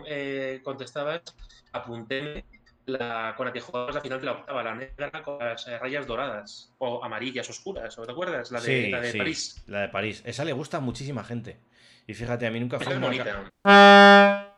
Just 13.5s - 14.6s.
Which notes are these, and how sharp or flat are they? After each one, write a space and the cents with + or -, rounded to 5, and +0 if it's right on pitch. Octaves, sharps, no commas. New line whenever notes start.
G3 +40